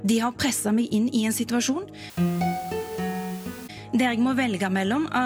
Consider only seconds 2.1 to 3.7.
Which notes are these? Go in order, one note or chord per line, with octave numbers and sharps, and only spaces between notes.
F3
F#5
A4
F#3
B3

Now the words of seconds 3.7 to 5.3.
der jeg må velge mellom